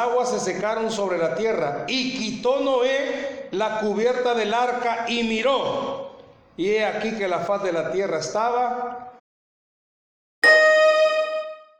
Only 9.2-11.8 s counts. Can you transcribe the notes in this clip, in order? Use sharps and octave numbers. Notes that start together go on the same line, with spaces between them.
D#5 D#6 A#6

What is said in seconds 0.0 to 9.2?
aguas se secaron sobre la tierra. Y quitó Noé la cubierta del arca y miró. Y he aquí que la faz de la tierra estaba